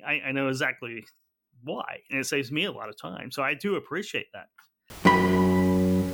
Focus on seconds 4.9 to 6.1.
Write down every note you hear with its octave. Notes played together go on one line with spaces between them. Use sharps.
F#2 B5